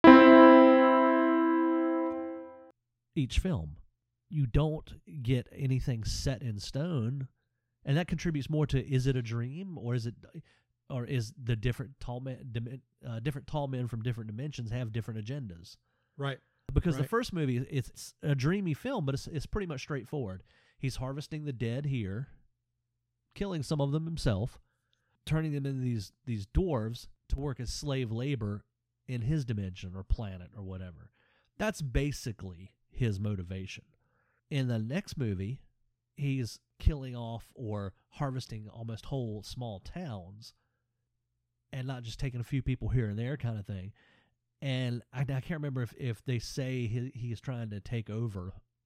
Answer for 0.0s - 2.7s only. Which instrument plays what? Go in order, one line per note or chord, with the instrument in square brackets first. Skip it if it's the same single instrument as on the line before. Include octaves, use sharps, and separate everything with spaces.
[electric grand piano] C4 E4